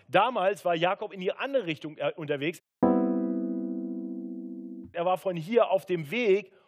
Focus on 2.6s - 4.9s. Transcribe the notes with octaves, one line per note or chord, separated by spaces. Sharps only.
G3 B3 C4 E4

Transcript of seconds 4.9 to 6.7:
Er war von hier auf dem Weg,